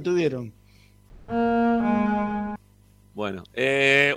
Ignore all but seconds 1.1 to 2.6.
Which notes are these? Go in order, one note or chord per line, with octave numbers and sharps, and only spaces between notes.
A#3
G#3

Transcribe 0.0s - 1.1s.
tuvieron.